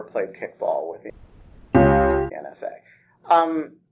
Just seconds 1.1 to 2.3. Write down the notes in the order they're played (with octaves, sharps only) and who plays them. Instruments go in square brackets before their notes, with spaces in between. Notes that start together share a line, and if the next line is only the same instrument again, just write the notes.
[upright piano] C#2 C#3 [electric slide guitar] G4